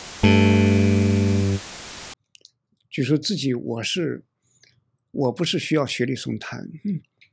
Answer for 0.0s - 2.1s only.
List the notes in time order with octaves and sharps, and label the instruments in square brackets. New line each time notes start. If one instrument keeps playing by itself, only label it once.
[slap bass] G2 [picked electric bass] A3